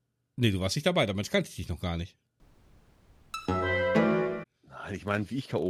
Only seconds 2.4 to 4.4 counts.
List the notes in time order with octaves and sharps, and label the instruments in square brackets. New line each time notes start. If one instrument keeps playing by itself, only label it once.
[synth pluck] E6
[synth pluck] F#2 [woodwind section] E5
[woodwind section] C5 B5
[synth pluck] E3 A3 [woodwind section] F#4 A#4 D5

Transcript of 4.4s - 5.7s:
Nein, ich meine, wie ich K.O.